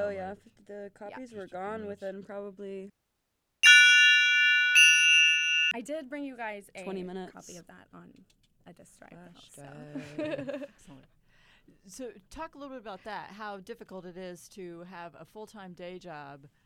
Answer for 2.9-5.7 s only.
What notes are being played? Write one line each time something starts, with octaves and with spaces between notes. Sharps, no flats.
F#6 A6 D7 F7
E7 F7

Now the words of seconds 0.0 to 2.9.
Oh like- yeah, f- the copies were Just gone within probably.